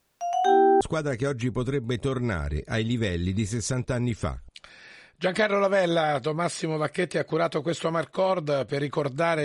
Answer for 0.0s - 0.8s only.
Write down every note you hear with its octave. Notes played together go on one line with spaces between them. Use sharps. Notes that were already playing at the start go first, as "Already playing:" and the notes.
F5
F#5
B3 E4 G4 G5